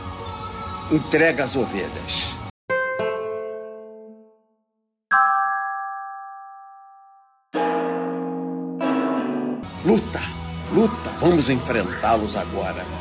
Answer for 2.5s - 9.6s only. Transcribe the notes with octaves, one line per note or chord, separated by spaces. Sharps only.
C5
A3
G5 C6 D6 E6 G6 G#6
F2 D#4 A#4 C5 G#5
D#3 C4 C#4 E4
D2 B2 D3